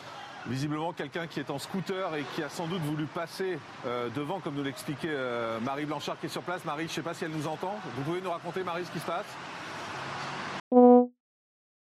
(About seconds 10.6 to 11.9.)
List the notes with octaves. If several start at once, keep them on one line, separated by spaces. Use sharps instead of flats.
B3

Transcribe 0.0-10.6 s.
visiblement quelqu'un qui est en scooter et qui a sans doute voulu passer devant, comme nous l'expliquait Marie Blanchard qui est sur place. Marie, je ne sais pas si elle nous entend. Vous pouvez nous raconter, Marie, ce qui se passe?